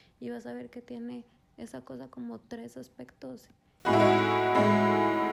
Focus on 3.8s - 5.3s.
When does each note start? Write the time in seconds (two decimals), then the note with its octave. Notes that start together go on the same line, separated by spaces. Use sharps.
3.85 A2 G#3 F#4
3.93 E4
3.99 D#4 F#4
4.55 A2 G#3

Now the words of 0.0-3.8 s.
y vas a ver que tiene esa cosa como tres aspectos.